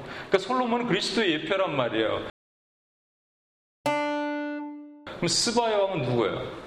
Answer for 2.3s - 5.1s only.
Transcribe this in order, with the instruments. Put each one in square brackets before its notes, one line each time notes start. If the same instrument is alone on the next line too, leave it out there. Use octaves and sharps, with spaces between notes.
[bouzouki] D4